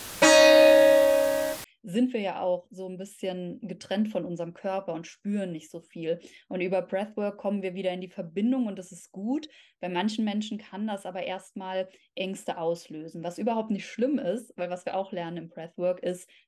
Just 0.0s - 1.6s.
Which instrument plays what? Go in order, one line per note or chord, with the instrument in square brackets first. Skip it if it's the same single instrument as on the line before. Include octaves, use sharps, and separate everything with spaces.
[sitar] C#4 D#4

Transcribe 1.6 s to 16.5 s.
sind wir ja auch so ein bisschen getrennt von unserem Körper und spüren nicht so viel. Und über Breathwork kommen wir wieder in die Verbindung und das ist gut. Bei manchen Menschen kann das aber erstmal Ängste auslösen, was überhaupt nicht schlimm ist, weil was wir auch lernen im Breathwork ist,